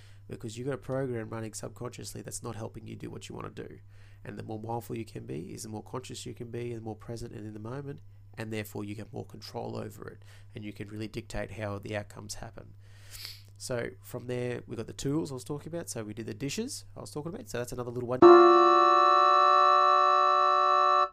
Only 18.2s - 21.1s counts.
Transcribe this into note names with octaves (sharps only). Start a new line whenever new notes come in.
F4 F#4 D5 E6